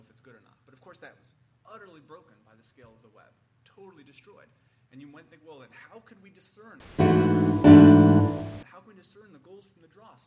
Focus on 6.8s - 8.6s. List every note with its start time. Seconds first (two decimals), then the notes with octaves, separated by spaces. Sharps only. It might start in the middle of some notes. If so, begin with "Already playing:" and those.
6.99 G#2 E3 A3 D4 F#4
7.64 G#2 E3 A3 D4 F#4